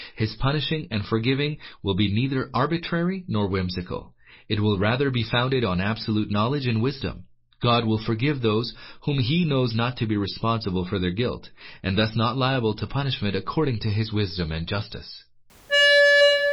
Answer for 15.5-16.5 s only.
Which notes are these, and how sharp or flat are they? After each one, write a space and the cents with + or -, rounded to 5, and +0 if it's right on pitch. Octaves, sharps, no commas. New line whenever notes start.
D5 -40